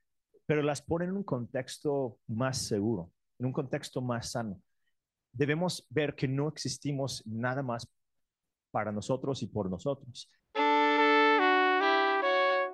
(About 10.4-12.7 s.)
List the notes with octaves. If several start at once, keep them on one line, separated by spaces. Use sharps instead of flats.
D4 A4
A4
F#4
E4 G4
F#4 C#5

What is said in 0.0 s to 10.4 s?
pero las pone en un contexto más seguro, en un contexto más sano. Debemos ver que no existimos nada más para nosotros y por nosotros.